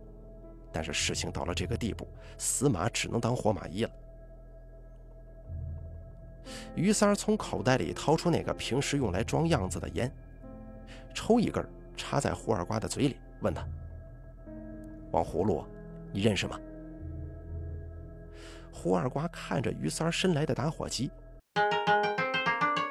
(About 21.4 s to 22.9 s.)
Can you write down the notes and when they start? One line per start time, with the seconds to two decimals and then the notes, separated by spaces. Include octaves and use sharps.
21.56 G#3
21.71 A#4
21.87 G#3
22.03 G5
22.18 C4
22.34 C5
22.46 A#3
22.61 D4
22.76 C#5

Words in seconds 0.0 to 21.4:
但是事情到了这个地步，死马只能当活马医了。于三儿从口袋里掏出那个平时用来装样子的烟，抽一根，插在胡二瓜的嘴里，问他：“王葫芦，你认识吗？”胡二瓜看着于三儿伸来的打火机，